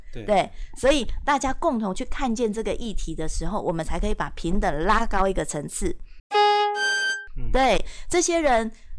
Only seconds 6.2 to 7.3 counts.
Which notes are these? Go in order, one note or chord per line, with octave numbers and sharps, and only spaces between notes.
G#4
G6